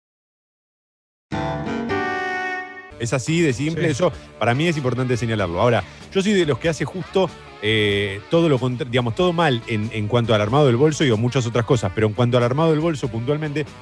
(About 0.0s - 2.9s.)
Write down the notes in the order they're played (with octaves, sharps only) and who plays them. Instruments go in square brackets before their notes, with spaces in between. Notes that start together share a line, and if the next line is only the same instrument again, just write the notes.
[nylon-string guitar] D2 E3 [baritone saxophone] A2
[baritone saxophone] C#3 [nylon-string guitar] A#3
[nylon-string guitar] D4 G4 [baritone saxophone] F#4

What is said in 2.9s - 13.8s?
Es así de simple, Sí. eso para mí es importante señalarlo. Ahora, yo soy de los que hace justo eh, todo lo digamos, todo mal en, en cuanto al armado del bolso y o muchas otras cosas, pero en cuanto al armado del bolso puntualmente,